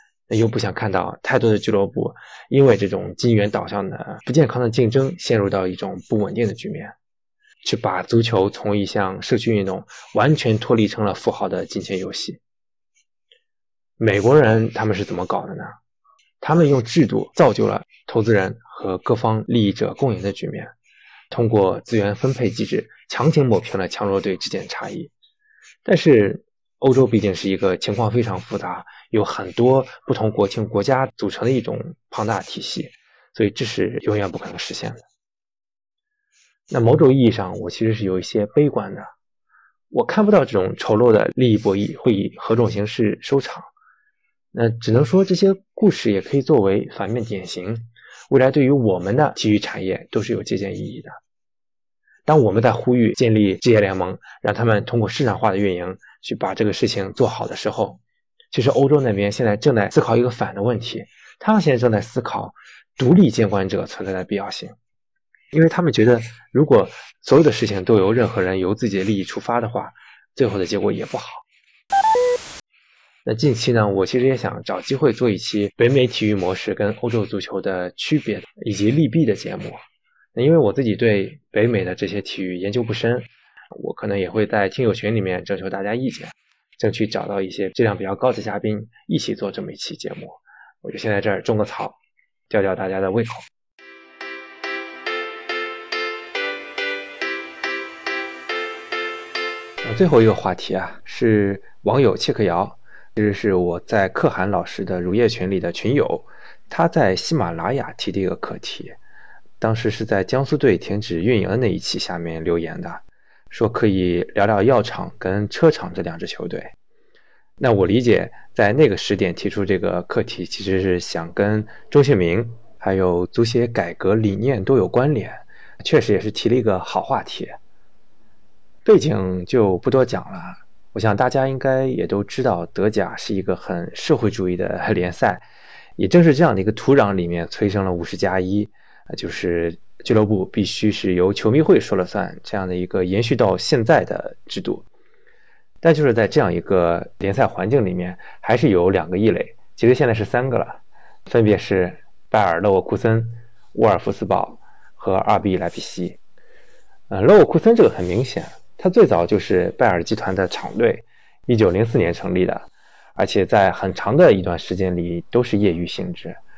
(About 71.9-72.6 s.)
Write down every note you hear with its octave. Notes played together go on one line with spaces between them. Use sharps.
G5
A5
B4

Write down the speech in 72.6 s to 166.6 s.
那近期呢，我其实也想找机会做一期北美体育模式跟欧洲足球的区别以及利弊的节目。那因为我自己对北美的这些体育研究不深，我可能也会在听友群里面征求大家意见，争取找到一些质量比较高的嘉宾一起做这么一期节目。我就先在这儿种个草，吊吊大家的胃口。最后一个话题啊，是网友切克瑶。其实是我在可汗老师的乳业群里的群友，他在喜马拉雅提的一个课题，当时是在江苏队停止运营的那一期下面留言的，说可以聊聊药厂跟车厂这两支球队。那我理解，在那个时点提出这个课题，其实是想跟周庆明还有足协改革理念都有关联，确实也是提了一个好话题。背景就不多讲了，我想大家应该也都知道，德甲是一个很社会主义的联赛，也正是这样的一个土壤里面催生了五十加一。就是俱乐部必须是由球迷会说了算这样的一个延续到现在的制度，但就是在这样一个联赛环境里面，还是有两个异类，其实现在是三个了，分别是拜尔勒沃库森、沃尔夫斯堡 和二 B 莱比锡。呃，勒沃库森这个很明显，它最早就是拜耳集团的厂队，一九零四年成立的，而且在很长的一段时间里都是业余性质，